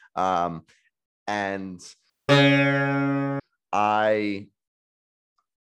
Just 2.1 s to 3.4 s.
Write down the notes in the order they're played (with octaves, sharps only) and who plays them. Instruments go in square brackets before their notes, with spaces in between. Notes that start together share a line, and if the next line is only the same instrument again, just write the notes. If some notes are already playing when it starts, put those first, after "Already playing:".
[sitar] C#3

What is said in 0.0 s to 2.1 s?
Um, and